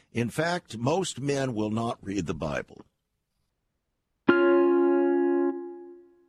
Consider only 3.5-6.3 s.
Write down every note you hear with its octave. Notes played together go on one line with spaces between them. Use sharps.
C#4 F4 C#5 F6